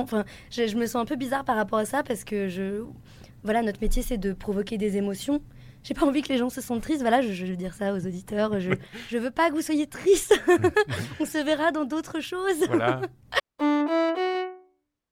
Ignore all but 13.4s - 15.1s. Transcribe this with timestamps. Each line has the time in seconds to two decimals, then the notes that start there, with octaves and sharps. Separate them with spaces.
13.60 D4
13.89 E4
14.17 F#4